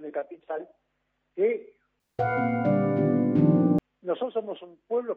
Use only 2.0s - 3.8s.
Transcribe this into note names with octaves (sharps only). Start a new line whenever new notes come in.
A#2 B4 F5 F#5
A#3 C4
D3 G3 D4 D5
D#3 B3 F4 G4
D#3 F3 C4 D4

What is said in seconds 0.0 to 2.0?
de capital, que